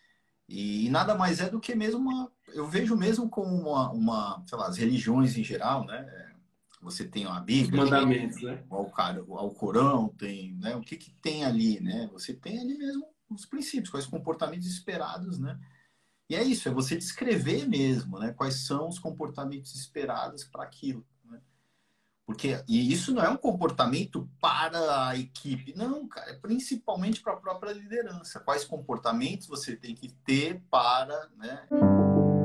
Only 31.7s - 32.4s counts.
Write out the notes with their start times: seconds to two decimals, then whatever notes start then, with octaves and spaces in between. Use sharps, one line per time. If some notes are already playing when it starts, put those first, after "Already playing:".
Already playing: C4 D4
31.82 G2
31.99 D3
32.16 D3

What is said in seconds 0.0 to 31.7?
E, e, nada mais é do que mesmo uma, eu vejo mesmo como uma, uma sei lá, as religiões em geral, né? Você tem a Bíblia, Os mandamentos, tem, né? O, Corão, tem, né? O que que tem ali, né? Você tem ali mesmo os princípios, quais comportamentos esperados, né? E é isso, é você descrever mesmo, né? Quais são os comportamentos esperados para aquilo. Né? Porque, e isso não é um comportamento para a equipe, não, cara, é principalmente para a própria liderança. Quais comportamentos você tem que ter para, né?